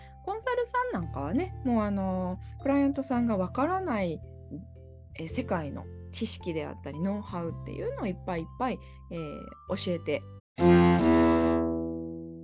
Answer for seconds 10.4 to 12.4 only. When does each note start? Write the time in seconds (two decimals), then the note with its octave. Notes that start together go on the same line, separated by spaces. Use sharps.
10.61 F2 F3
11.02 E2 E3